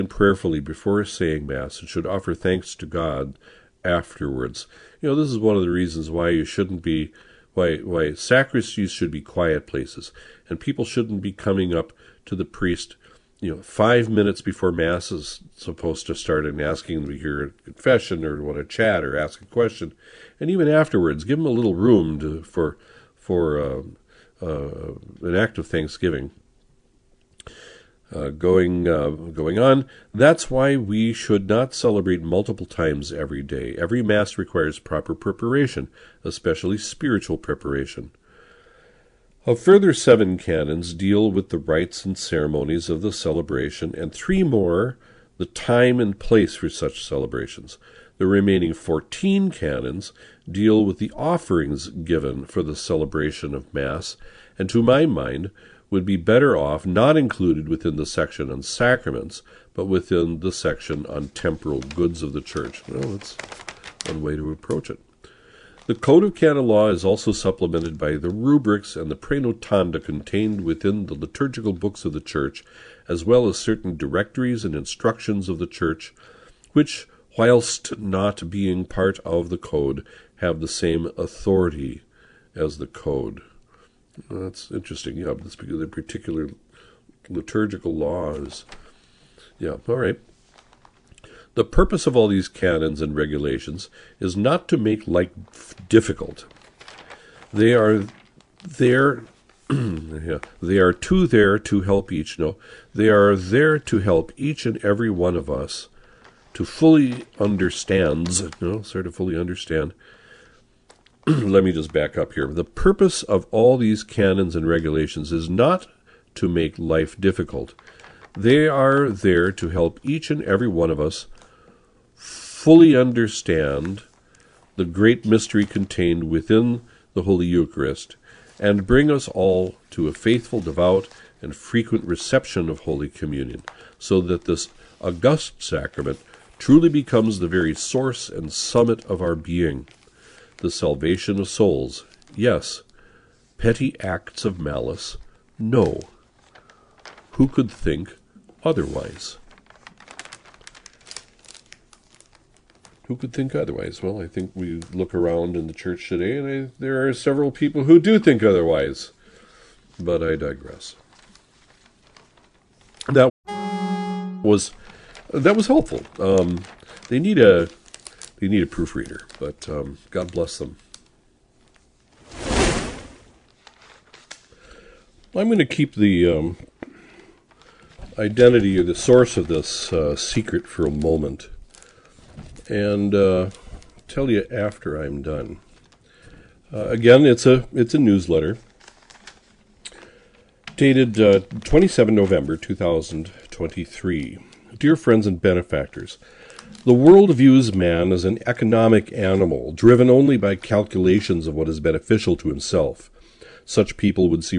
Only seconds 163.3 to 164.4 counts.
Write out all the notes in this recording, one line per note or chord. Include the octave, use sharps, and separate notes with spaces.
F#3 G3 G#4